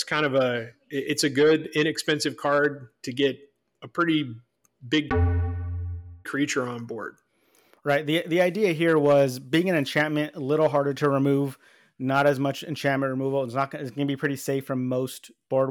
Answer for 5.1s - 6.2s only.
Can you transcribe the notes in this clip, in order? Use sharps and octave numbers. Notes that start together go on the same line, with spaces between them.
F2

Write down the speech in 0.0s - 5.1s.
kind of a it's a good inexpensive card to get a pretty big